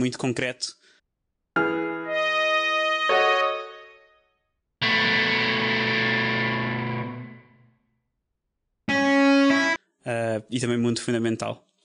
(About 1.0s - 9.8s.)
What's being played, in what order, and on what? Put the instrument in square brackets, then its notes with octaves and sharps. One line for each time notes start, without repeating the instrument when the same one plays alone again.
[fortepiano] E3 G#4 F6
[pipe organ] D#5
[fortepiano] F#4 A4 C#5
[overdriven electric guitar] B2 A3
[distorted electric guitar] C#4
E4